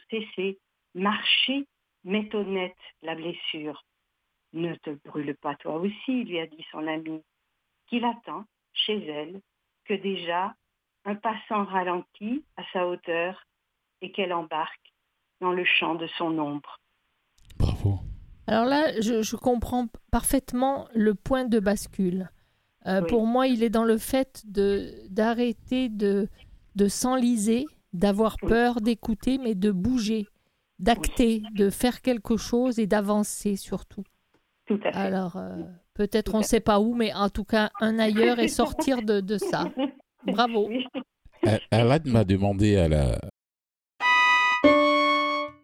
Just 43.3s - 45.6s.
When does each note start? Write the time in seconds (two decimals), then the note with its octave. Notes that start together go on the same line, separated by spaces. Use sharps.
44.02 B5 D#6
44.64 D4 C#6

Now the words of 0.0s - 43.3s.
cessé, marcher met honnête la blessure. Ne te brûle pas toi aussi, lui a dit son ami, qu'il attend chez elle que déjà un passant ralentit à sa hauteur et qu'elle embarque dans le champ de son ombre. Bravo. Alors là, je, je comprends parfaitement le point de bascule. Euh, Oui. Pour moi, il est dans le fait de d'arrêter de, de s'enliser, d'avoir Oui. peur d'écouter, mais de bouger, d'acter, de faire quelque chose et d'avancer surtout. Tout à fait. Alors, euh, peut-être on ne sait pas où, mais en tout cas, un ailleurs et sortir de, de ça. Bravo. Oui. Al- Alad m'a demandé à la,